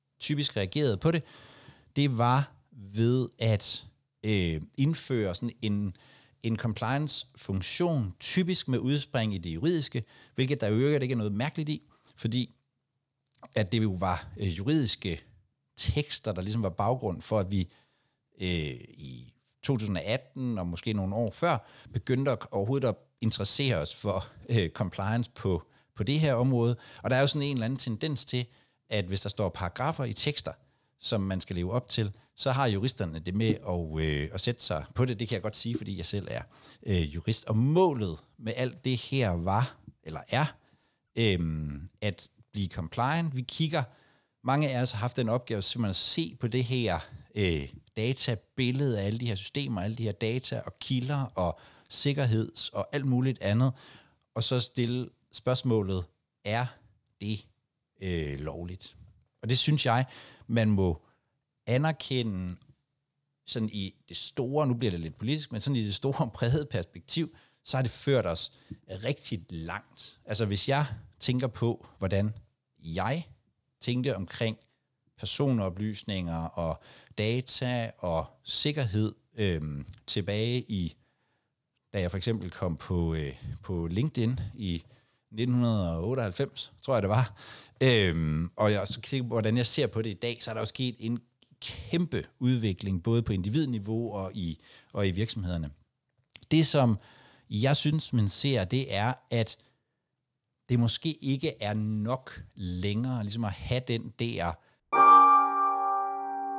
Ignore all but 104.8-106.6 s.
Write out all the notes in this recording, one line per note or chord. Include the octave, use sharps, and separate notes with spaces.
C#4 G4 A#4 D6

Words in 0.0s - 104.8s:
typisk reagerede på det, det var ved at øh, indføre sådan en, en compliance-funktion, typisk med udspring i det juridiske, hvilket der jo ikke er noget mærkeligt i, fordi at det jo var øh, juridiske tekster, der ligesom var baggrund for, at vi øh, i 2018 og måske nogle år før begyndte at overhovedet at interessere os for øh, compliance på, på det her område. Og der er jo sådan en eller anden tendens til, at hvis der står paragrafer i tekster, som man skal leve op til, så har juristerne det med at, øh, at sætte sig på det. Det kan jeg godt sige, fordi jeg selv er øh, jurist. Og målet med alt det her var, eller er, øh, at blive compliant. Vi kigger, mange af os har haft den opgave simpelthen at se på det her øh, databillede af alle de her systemer, alle de her data og kilder og sikkerheds og alt muligt andet, og så stille spørgsmålet, er det øh, lovligt? Og det synes jeg, man må anerkende sådan i det store, nu bliver det lidt politisk, men sådan i det store brede perspektiv, så har det ført os rigtig langt. Altså hvis jeg tænker på, hvordan jeg tænkte omkring personoplysninger og data og sikkerhed øhm, tilbage i, da jeg for eksempel kom på, øh, på LinkedIn i 1998, tror jeg det var, øhm, og jeg så kigger hvordan jeg ser på det i dag, så er der jo sket en kæmpe udvikling, både på individniveau og i, og i virksomhederne. Det, som jeg synes, man ser, det er, at det måske ikke er nok længere ligesom at have den der,